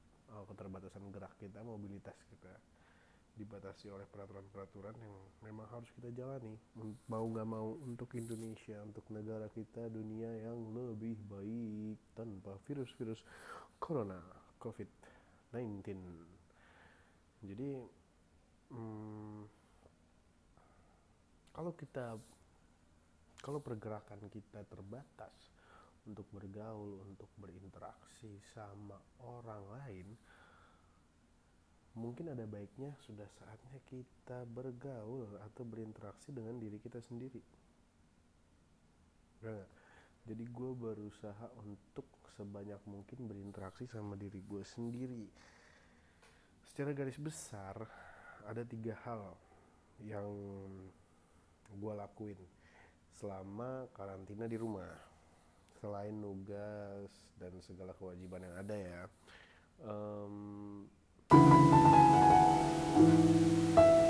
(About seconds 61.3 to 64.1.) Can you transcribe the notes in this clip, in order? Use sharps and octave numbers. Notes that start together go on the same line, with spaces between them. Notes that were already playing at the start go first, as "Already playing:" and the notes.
D2 C#3 E3 B5
B5
A5
A5
G#5
F#5
G#5
F#5
G#2 E3
E5